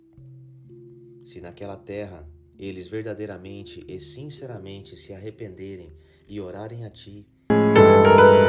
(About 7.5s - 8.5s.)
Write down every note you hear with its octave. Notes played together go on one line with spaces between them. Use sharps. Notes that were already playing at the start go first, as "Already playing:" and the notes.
Already playing: A2 F3 G#3 C#4 G#4
G2 E3 G#3 A4
A#4
B4